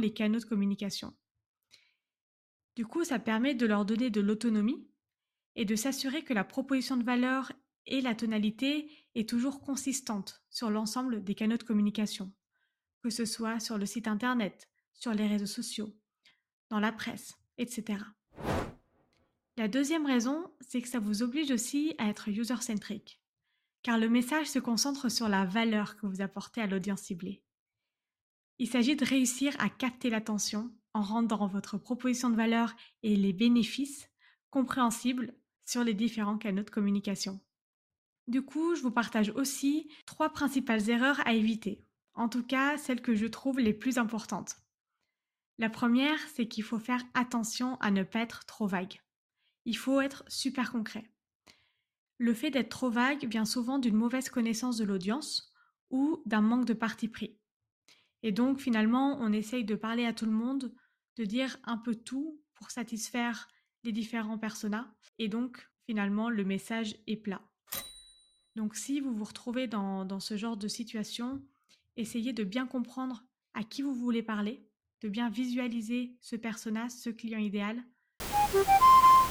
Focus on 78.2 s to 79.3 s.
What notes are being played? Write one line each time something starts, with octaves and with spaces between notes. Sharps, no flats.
G#5
G4
G5
C6
C6